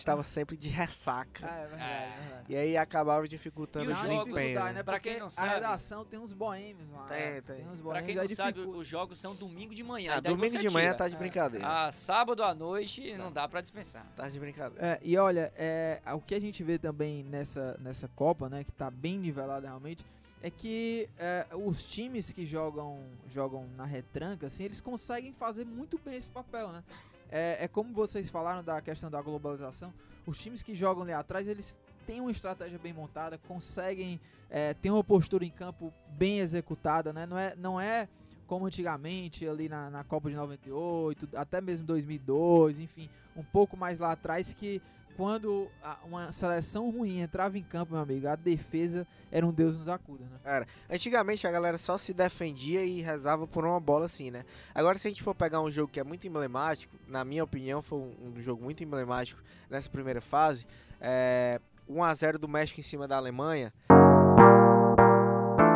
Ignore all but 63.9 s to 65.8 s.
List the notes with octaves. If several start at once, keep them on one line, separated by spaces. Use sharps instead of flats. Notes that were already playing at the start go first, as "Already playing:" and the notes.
Already playing: F#2 C#3 F#3 A#3 D#4
A#2 G3 A#3
A#2 G3 A#3
E3 A3 D4 F4 A4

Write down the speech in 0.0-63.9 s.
estava sempre de ressaca. Ah, é verdade, É. é verdade. E aí acabava dificultando E o os Não, jogos, desempenho. né? né? Pra quem não a sabe- redação tem uns boêmios lá. Tem, né? tem. uns Pra quem não sabe, dificulta. os jogos são domingo de manhã. Ah, daí domingo de manhã tá de brincadeira. Ah, sábado à noite não dá pra dispensar. Tá de brincadeira. É, e olha, é, o que a gente vê também nessa, nessa Copa, né, que tá bem nivelada realmente, é que é, os times que jogam, jogam na retranca, assim, eles conseguem fazer muito bem esse papel, né? É, é como vocês falaram da questão da globalização, os times que jogam ali atrás, eles têm uma estratégia bem montada, conseguem é, ter uma postura em campo bem executada, né? Não é, não é como antigamente ali na, na Copa de 98, até mesmo 2002, enfim, um pouco mais lá atrás que quando uma seleção ruim entrava em campo, meu amigo, a defesa era um Deus nos acuda, né? Era. Antigamente a galera só se defendia e rezava por uma bola assim, né? Agora, se a gente for pegar um jogo que é muito emblemático, na minha opinião, foi um, jogo muito emblemático nessa primeira fase, é 1x0 do México em cima da Alemanha.